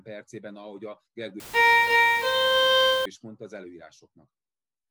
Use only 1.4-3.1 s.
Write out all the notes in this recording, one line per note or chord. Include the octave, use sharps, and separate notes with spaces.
A#4
A#4
C5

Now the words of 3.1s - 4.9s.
is mondta, az előírásoknak.